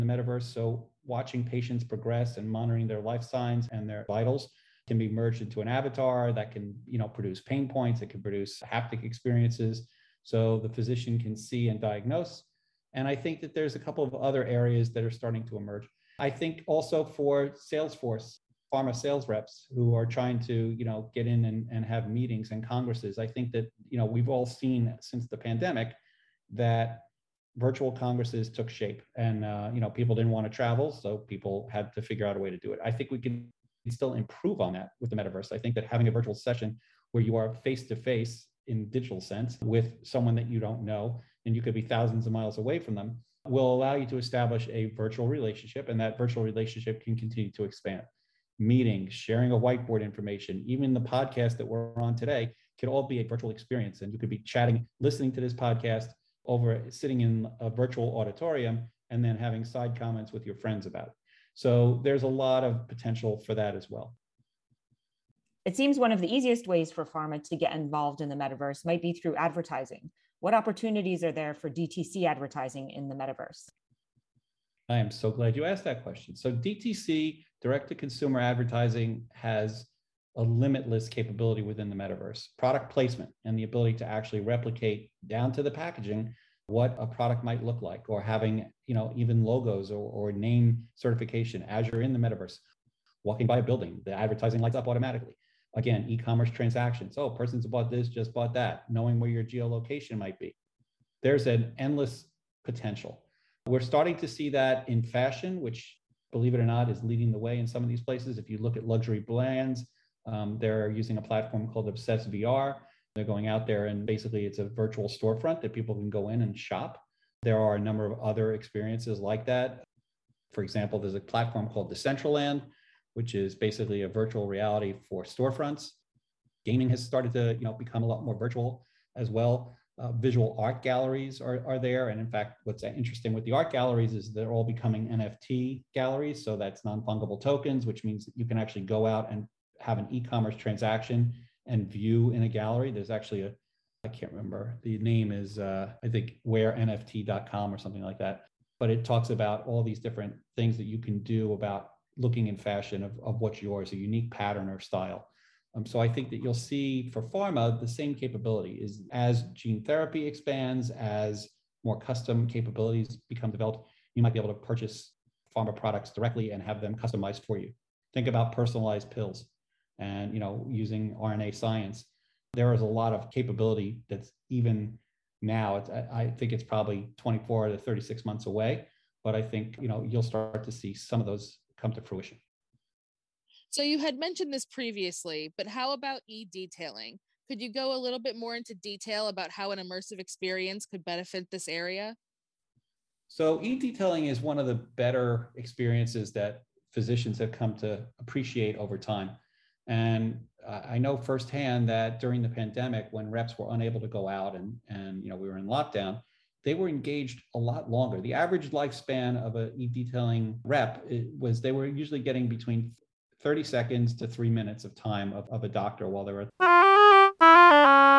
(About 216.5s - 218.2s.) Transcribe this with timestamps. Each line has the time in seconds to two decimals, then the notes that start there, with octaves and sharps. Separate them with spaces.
216.61 F#4
216.67 F4
216.83 G4
216.96 G#4
217.12 G4
217.41 E4
217.55 F4
217.71 D4
217.85 C#4